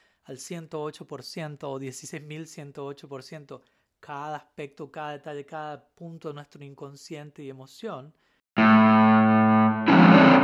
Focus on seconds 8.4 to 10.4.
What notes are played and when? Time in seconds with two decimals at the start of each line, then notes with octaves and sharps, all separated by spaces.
8.58 A2
9.88 F3 F#3 G#3 C4 C#4 E4
10.13 C4 D4 A4 C#5 D5